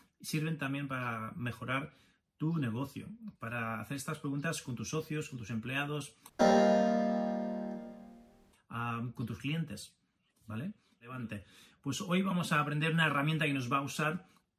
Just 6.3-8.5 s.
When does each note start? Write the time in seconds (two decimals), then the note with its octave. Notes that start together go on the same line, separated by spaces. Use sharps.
6.40 F3 G3 A#3 C4 D#4 F4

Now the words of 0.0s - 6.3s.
Sirven también para mejorar tu negocio, para hacer estas preguntas con tus socios, con tus empleados,